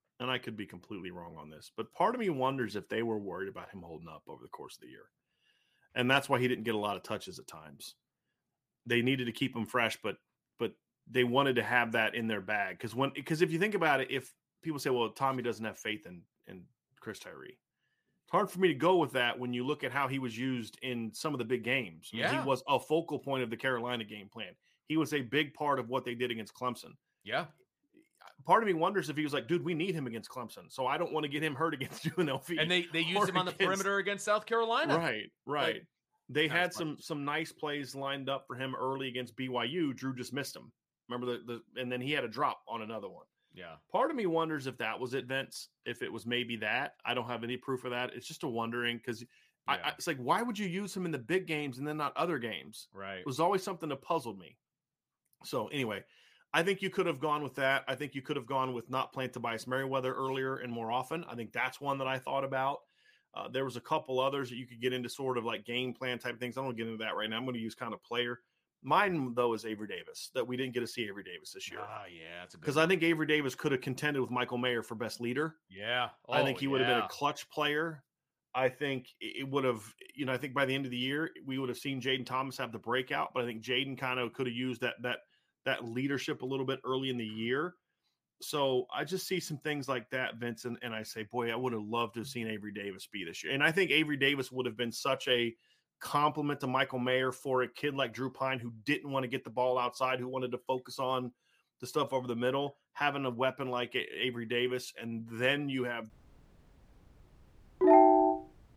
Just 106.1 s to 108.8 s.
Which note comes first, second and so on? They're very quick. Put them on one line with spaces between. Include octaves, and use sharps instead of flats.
F#4 D#4 E5 A5 G5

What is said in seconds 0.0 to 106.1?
and I could be completely wrong on this, but part of me wonders if they were worried about him holding up over the course of the year. And that's why he didn't get a lot of touches at times they needed to keep him fresh, but but they wanted to have that in their bag because when because if you think about it, if people say, well, Tommy doesn't have faith in in Chris Tyree, it's hard for me to go with that when you look at how he was used in some of the big games. Yeah. he was a focal point of the Carolina game plan. He was a big part of what they did against Clemson. Yeah. Part of me wonders if he was like, dude, we need him against Clemson, so I don't want to get him hurt against UNLV. And they they used him on the perimeter against South Carolina. Right, right. Like, they had some some nice plays lined up for him early against BYU. Drew just missed him. Remember the, the and then he had a drop on another one. Yeah. Part of me wonders if that was it, Vince. If it was maybe that. I don't have any proof of that. It's just a wondering because yeah. it's like why would you use him in the big games and then not other games? Right. It was always something that puzzled me. So anyway, I think you could have gone with that. I think you could have gone with not playing Tobias Merriweather earlier and more often. I think that's one that I thought about. Uh, there was a couple others that you could get into sort of like game plan type things. I don't get into that right now. I'm going to use kind of player. Mine though is Avery Davis that we didn't get to see Avery Davis this year. Ah, yeah, because I think Avery Davis could have contended with Michael Mayer for best leader. Yeah, oh, I think he would yeah. have been a clutch player. I think it would have, you know, I think by the end of the year we would have seen Jayden Thomas have the breakout, but I think Jayden kind of could have used that that that leadership a little bit early in the year so I just see some things like that, Vincent, and I say, boy, I would have loved to have seen Avery Davis be this year. And I think Avery Davis would have been such a compliment to Michael Mayer for a kid like Drew Pyne who didn't want to get the ball outside, who wanted to focus on the stuff over the middle, having a weapon like Avery Davis, and then you have